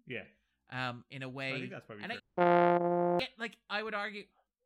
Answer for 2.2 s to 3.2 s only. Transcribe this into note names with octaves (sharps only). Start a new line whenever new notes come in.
F3
F3